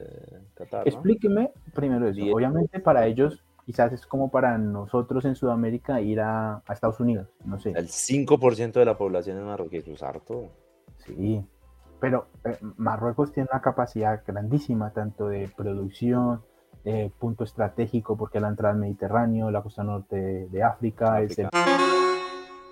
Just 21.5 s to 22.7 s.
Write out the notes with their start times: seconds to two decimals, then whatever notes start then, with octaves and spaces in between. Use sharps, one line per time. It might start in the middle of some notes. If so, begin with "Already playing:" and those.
21.54 F3
21.66 C#4
21.78 F#4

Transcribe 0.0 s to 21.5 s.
Qatar. Explíqueme primero eso. Obviamente para ellos quizás es como para nosotros en Sudamérica ir a, Estados Unidos, no sé. El 5% de la población es marroquí, es harto. Sí, pero eh, Marruecos tiene una capacidad grandísima, tanto de producción, eh, punto estratégico porque la entrada al Mediterráneo, la costa norte de África, es el